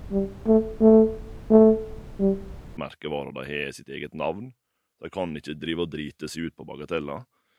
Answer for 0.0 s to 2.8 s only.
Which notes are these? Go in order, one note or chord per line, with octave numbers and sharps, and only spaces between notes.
G3
A3
A3
A3
G3